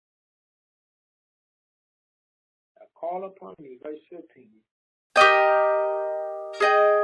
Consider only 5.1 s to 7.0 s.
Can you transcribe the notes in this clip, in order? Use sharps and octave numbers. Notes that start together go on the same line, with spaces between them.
G4 A#4 D#5 G5
G#4 D#5 G5